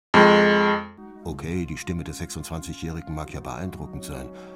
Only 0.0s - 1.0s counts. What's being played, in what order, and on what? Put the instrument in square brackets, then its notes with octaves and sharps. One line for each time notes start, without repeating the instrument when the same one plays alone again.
[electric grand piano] F2 G#3